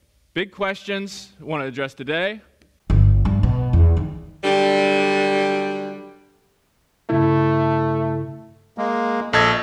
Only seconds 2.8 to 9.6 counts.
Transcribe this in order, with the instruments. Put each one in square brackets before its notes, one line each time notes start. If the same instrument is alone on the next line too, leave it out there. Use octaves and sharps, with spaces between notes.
[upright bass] G1
G2
B2
E2
D#3
[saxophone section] D3 F#3 G3
[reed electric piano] G2 C#3 E4 [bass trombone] A3
[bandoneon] G#3 A#3
[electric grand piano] A#1 A5 G#6 [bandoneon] A4 D#5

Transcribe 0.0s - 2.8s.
big questions I want to address today.